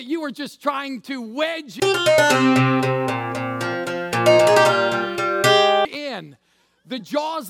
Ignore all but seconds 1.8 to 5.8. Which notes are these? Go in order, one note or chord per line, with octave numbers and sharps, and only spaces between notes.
G4
F4
D#4
D4
C3 C4
C3
C3
A#2
A#2
F3
F3
A#2
D#4
A#2
G#4
G4
G3 F4
G3
G3
G#3 G4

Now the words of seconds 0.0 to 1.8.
you were just trying to wedge